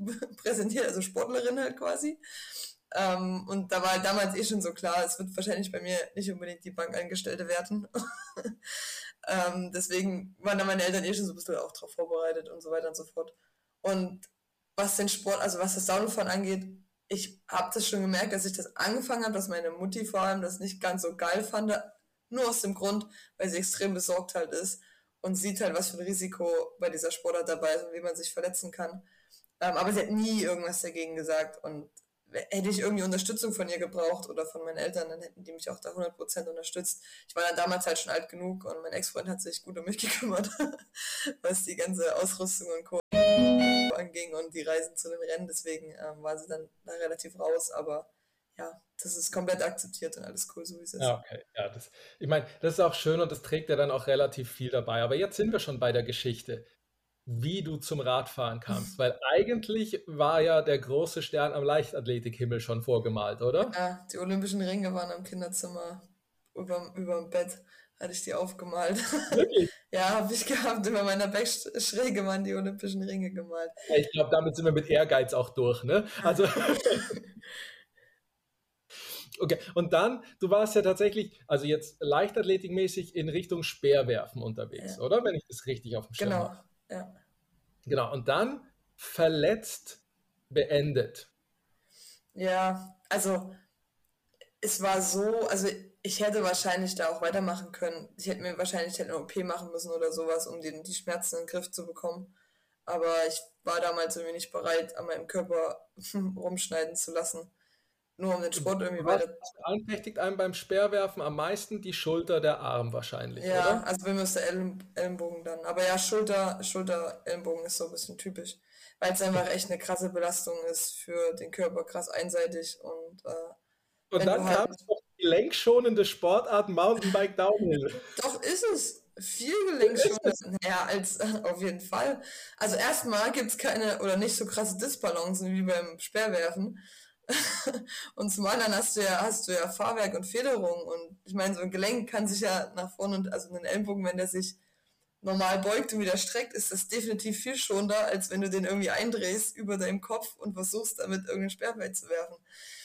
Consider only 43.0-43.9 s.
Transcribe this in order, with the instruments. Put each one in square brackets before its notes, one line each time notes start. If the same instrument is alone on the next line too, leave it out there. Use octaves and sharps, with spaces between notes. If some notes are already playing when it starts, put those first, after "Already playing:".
[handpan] G#3 [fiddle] D#5
[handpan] B3
[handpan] B3 [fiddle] F#5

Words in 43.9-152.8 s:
anging und die Reisen zu den Rennen. Deswegen ähm, war sie dann da relativ raus, aber ja, das ist komplett akzeptiert und alles cool, so wie es ist. Ja, okay. Ja, das, ich meine, das ist auch schön und das trägt ja dann auch relativ viel dabei. Aber jetzt sind wir schon bei der Geschichte, wie du zum Radfahren kamst. Weil eigentlich war ja der große Stern am Leichtathletikhimmel schon vorgemalt, oder? Ja, die Olympischen Ringe waren im Kinderzimmer über, dem Bett hatte ich die aufgemalt. Wirklich? ja, habe ich gehabt. Über meiner Backschräge waren die Olympischen Ringe gemalt. Ich glaube, damit sind wir mit Ehrgeiz auch durch, ne? Also. Okay, und dann, du warst ja tatsächlich, also jetzt leichtathletikmäßig in Richtung Speerwerfen unterwegs, ja. oder? Wenn ich das richtig auf dem Schirm Genau, habe. ja. Genau, und dann verletzt beendet? Ja, also es war so, also ich hätte wahrscheinlich da auch weitermachen können. Ich hätte mir wahrscheinlich eine OP machen müssen oder sowas, um den, die Schmerzen in den Griff zu bekommen. Aber ich war damals irgendwie nicht bereit, an meinem Körper rumschneiden zu lassen. Nur um den Sport irgendwie weiter. Beeinträchtigt einem beim Speerwerfen am meisten die Schulter, der Arm wahrscheinlich, ja, oder? also mir ist der Ellenbogen dann. Aber ja, Schulter, Schulter, Ellenbogen ist so ein bisschen typisch. Weil es einfach echt eine krasse Belastung ist für den Körper, krass einseitig und äh, und dann halt kam es noch die gelenkschonende Sportart Mountainbike Downhill. Doch ist es. Viel gelenkschonender. Ja, als auf jeden Fall. Also erstmal gibt es keine oder nicht so krasse Disbalancen wie beim Speerwerfen. und zum anderen hast du ja, hast du ja Fahrwerk und Federung und ich meine, so ein Gelenk kann sich ja nach vorne und also ein Ellenbogen, wenn der sich normal beugt und wieder streckt, ist das definitiv viel schonender, als wenn du den irgendwie eindrehst über deinem Kopf und versuchst damit irgendein Sperrbein zu werfen.